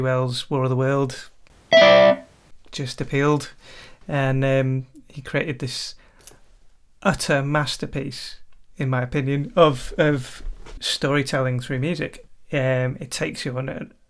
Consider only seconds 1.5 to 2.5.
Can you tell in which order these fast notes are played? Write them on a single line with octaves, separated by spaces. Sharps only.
E5 C4 D5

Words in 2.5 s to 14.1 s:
just appealed, and um, he created this utter masterpiece in my opinion, of of storytelling through music. Um, it takes you on, a,